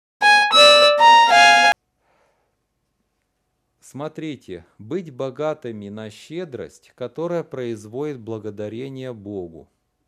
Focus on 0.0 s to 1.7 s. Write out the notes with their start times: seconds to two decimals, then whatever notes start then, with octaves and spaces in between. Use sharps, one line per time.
0.22 G#5
0.53 D5 E6
0.99 A#5
1.29 F5 G#5